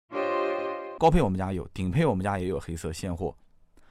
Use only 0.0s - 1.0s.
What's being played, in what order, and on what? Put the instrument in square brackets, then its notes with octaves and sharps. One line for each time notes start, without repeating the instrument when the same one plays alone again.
[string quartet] D4 F4 G4 C5 C#5 D#5